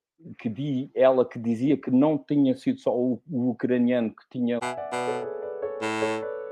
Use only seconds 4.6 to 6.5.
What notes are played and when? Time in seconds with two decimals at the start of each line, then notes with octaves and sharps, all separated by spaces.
4.62 B2 E5 G#5
4.77 D5 F#5
4.92 B2 B4 D5
5.07 A4 C#5
5.22 G#4 B4
5.42 B4 D5
5.62 A4 C#5
5.82 A2
6.02 A4 C#5
6.22 B4 D5